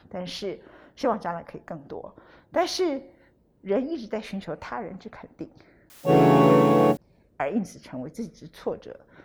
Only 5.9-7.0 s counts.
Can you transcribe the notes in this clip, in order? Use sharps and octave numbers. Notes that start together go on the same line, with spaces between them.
G2 C#3 E3 F#3 A3 C#5